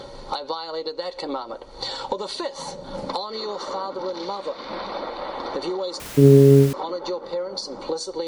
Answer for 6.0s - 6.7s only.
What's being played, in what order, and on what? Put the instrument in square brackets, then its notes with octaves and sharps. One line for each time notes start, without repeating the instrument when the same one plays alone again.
[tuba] C#3